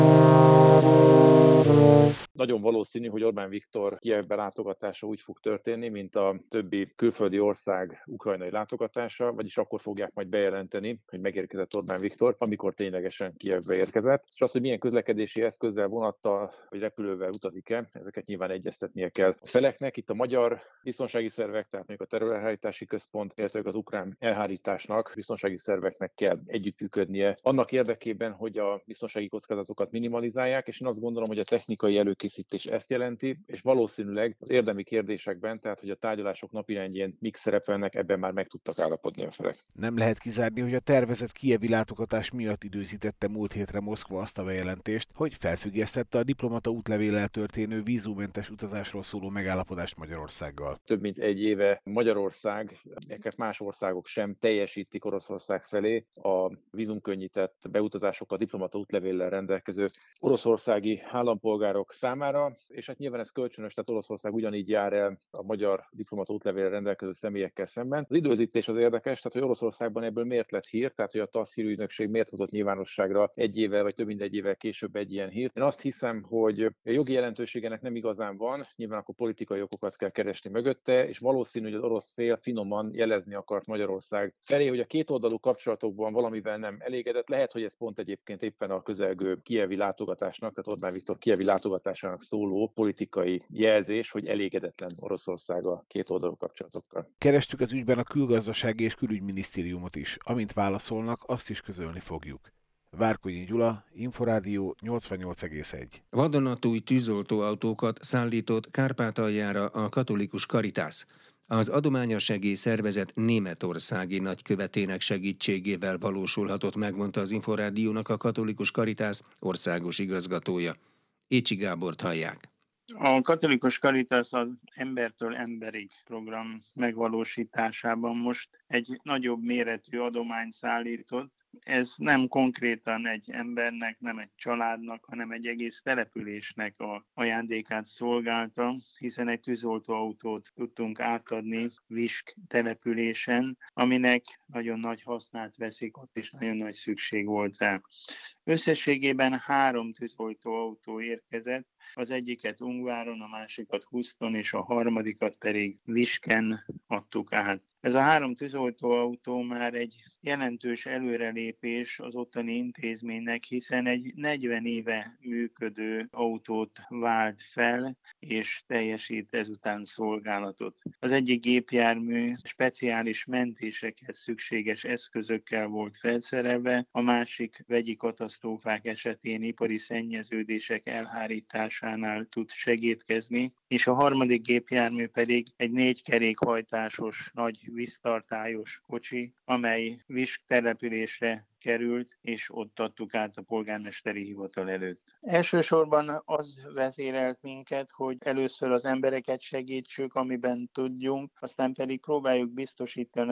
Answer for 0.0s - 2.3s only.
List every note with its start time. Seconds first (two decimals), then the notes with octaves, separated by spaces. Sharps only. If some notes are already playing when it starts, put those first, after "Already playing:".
Already playing: C3 D#3
0.81 C3 D#3
1.63 A#2 D3